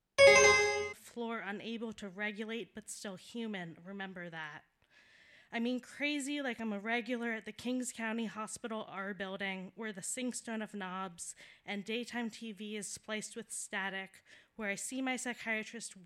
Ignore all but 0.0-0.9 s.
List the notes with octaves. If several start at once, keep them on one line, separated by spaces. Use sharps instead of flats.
C#5
G#4
C5
G#4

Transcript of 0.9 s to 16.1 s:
floor, unable to regulate but still human. Remember that. I mean, crazy like I'm a regular at the Kings County Hospital R building, where the sinkstone of knobs and daytime TV is spliced with static, where I see my psychiatrist